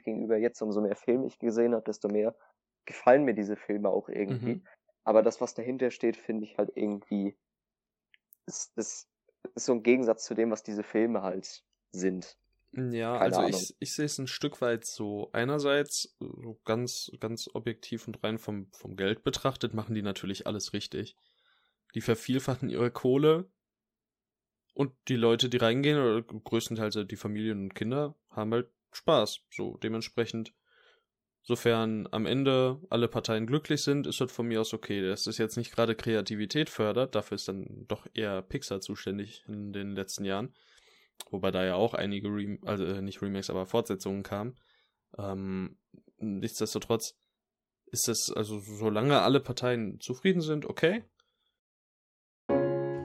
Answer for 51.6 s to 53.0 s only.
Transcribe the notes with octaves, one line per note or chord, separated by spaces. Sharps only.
C#3 G#3 C#4 F4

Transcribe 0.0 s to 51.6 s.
gegenüber. Jetzt, umso mehr Filme ich gesehen habe, desto mehr gefallen mir diese Filme auch irgendwie. Mhm. Aber das, was dahinter steht, finde ich halt irgendwie, ist, ist, ist so ein Gegensatz zu dem, was diese Filme halt sind. Ja, Keine also Ahnung. ich, ich sehe es ein Stück weit so. Einerseits, so ganz, ganz objektiv und rein vom, vom Geld betrachtet, machen die natürlich alles richtig. Die vervielfachen ihre Kohle und die Leute, die reingehen, oder größtenteils die Familien und Kinder, haben halt Spaß. So, dementsprechend Sofern am Ende alle Parteien glücklich sind, ist das von mir aus okay. Das ist jetzt nicht gerade Kreativität fördert, dafür ist dann doch eher Pixar zuständig in den letzten Jahren. Wobei da ja auch einige, Rem also äh, nicht Remakes, aber Fortsetzungen kamen. Ähm, nichtsdestotrotz ist es, also solange alle Parteien zufrieden sind, okay.